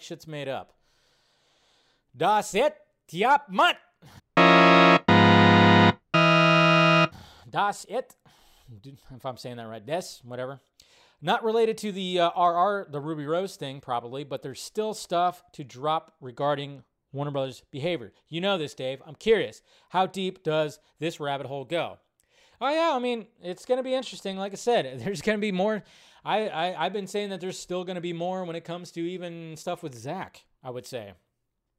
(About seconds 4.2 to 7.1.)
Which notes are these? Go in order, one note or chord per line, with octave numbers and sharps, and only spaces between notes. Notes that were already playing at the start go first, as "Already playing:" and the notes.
F3 C#4 E4 A#4 D#5
G#2 F3 B3 A#5
E3 D#5 F6